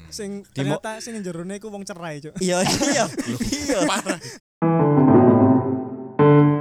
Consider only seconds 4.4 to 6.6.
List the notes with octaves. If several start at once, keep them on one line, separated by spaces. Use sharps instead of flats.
E3
D3
C3
A2
B2
A2
C3
D3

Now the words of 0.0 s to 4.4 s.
Sing ternyata sing jerone iku wong cerai, Cuk. Iya, iya. Iya.